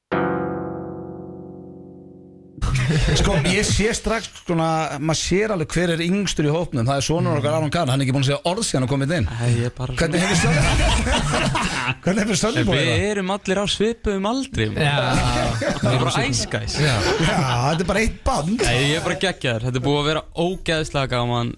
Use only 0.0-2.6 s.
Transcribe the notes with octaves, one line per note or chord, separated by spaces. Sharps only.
C#2 F#2 E3 F3